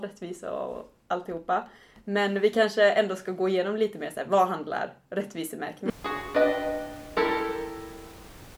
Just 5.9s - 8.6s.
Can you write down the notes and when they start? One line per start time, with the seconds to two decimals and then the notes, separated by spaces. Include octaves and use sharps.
6.04 F#4 G#4
6.35 D4 B4 D#5 F5 G5
7.17 E4 G4 A4 A#4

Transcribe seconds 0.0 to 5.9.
rättvisa och alltihopa. Men vi kanske ändå ska gå igenom lite mer så här, vad handlar rättvisemärkning